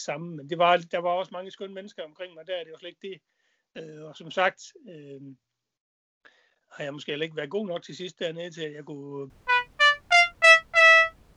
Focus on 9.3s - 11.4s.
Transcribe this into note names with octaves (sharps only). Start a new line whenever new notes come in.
B4
D5
F5
E5
E5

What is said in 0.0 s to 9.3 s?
samme, men det var, der var også mange skønne mennesker omkring mig der, det var slet ikke det. Øh, og som sagt, øh, har jeg måske heller ikke været god nok til sidst dernede til, at jeg kunne